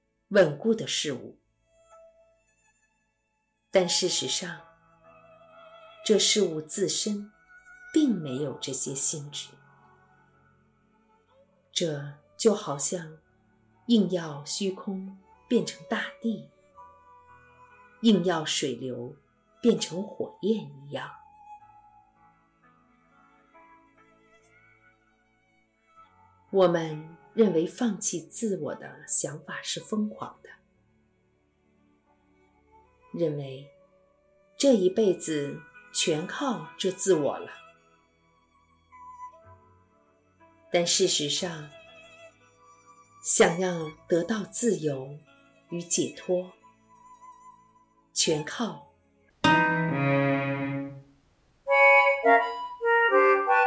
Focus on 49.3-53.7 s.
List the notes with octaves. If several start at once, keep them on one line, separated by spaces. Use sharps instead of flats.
E3 D#4
C#3
C#5 G#5 B5
C#4 A#4 E5 F5
B5
A#4
D4 G4 C5
B4 G5 A5 C#6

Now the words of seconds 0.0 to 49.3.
稳固的事物，但事实上，这事物自身。并没有这些性质，这就好像硬要虚空变成大地，硬要水流变成火焰一样。我们认为放弃自我的想法是疯狂的，认为这一辈子全靠这自我了。但事实上，想要得到自由与解脱，全靠